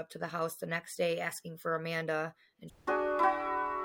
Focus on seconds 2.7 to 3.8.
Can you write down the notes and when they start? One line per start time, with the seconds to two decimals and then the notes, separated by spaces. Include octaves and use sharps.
2.87 D4 F#4 G#4
3.19 E4 F#4